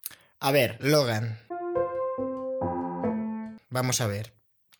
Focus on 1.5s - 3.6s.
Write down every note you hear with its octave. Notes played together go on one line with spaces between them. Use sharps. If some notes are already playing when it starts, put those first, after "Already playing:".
Already playing: F4
C5
C4
F2
A3